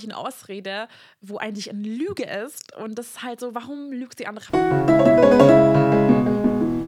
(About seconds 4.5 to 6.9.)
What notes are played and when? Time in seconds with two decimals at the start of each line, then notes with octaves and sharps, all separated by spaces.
4.53 E3 F#4 F#5
4.71 C#3
4.88 G#3 E4 E5
4.99 C#5
5.05 B2 E4 E5
5.17 B4
5.22 G#3 C#4 C#5
5.31 B3 B4
5.40 C#3 C#4 C#5
5.49 E4 E5
5.57 G#3
5.74 C#3
5.92 G#3
6.09 B2
6.26 G#3
6.44 B2
6.61 E3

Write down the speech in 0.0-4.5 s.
eine Ausrede, wo eigentlich eine Lüge ist. Und das ist halt so, warum lügt die andere